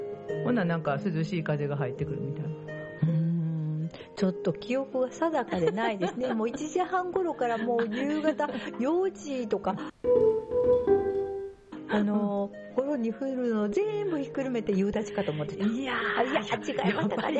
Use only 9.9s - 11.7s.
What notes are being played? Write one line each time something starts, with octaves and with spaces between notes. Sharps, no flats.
B4
A4
B4
B4
G4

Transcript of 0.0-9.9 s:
ほんならなんか涼しい風が入ってくるみたいな。うんちょっと記憶が定かでないですね。もう1時半頃からもう夕方4時とか、